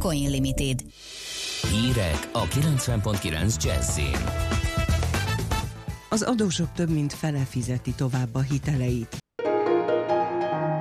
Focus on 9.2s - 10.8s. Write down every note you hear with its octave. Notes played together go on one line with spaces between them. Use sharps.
A#4
A#2 D#4 G#4
F3 F4 A#4
A#2 A#4 D#5
F2 D#5 G#5
F2
D#5 G#5
D#3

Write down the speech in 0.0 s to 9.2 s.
Coin Limited. Hírek a 90.9 Jazzin. Az adósok több mint fele fizeti tovább a hiteleit.